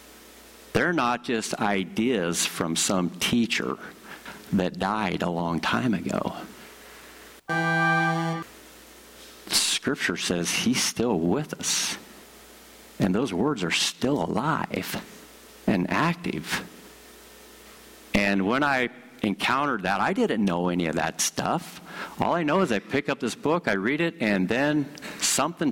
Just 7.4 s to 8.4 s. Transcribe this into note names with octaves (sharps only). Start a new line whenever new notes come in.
E3 G5 D6